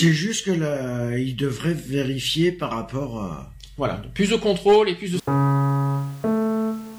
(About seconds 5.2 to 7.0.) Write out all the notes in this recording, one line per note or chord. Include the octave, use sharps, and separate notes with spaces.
C#3
A3